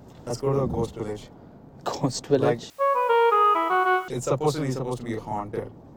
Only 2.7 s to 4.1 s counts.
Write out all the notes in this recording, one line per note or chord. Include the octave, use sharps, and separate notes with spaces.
C#5
B4
A#4
G#4
E4
F#4
F#4